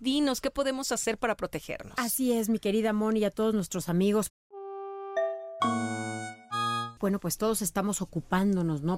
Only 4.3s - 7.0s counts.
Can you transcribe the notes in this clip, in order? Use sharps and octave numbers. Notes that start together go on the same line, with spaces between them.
G4
E5
A2 A#3 F#5 C#6
A#2 G#5 D#6